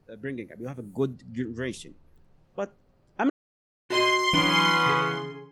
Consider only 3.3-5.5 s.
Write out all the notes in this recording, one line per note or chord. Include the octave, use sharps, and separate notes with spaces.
F#4 D#5 C6
E3 F#3 B3 C#4 D4
C#3 G#4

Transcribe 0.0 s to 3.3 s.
bringing up. You have a good generation. But I'm